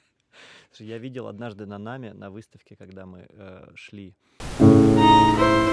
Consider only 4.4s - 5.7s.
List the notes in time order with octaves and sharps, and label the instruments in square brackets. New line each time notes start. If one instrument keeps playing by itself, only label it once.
[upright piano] A2 C#3
[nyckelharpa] D#4 A#5
E4 C5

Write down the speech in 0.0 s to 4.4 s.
Я видел однажды на нами, на выставке, когда мы э, шли,